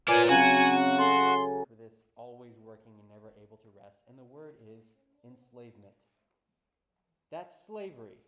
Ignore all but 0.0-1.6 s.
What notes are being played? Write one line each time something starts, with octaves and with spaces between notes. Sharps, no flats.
A#3 F4 B4 C#5 D5 G#5
C#3 F#3 C4 F#4 G#5
A4 G#5 C6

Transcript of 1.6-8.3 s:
for this always working and never able to rest. And the word is enslavement. That's slavery